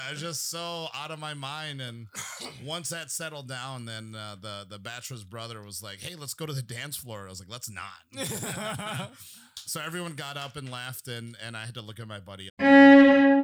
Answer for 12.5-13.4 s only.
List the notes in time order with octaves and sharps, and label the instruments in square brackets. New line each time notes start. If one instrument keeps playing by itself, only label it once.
[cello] C#4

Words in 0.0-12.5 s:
I was just so out of my mind. And once that settled down, then uh, the the bachelor's brother was like, "Hey, let's go to the dance floor." I was like, "Let's not." so everyone got up and left, and and I had to look at my buddy.